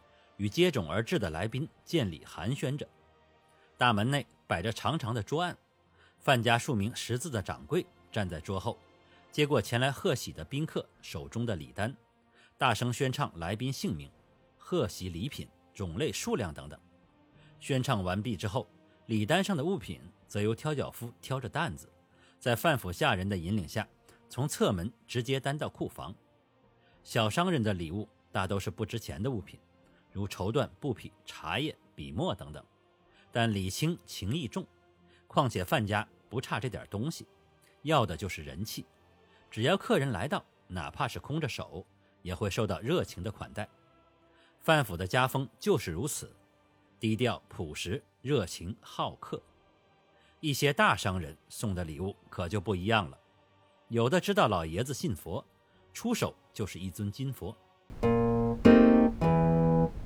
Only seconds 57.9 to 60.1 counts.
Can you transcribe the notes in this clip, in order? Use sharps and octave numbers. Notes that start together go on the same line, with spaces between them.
A#2
A3 A#3 C4 D#4 G4
E2 E3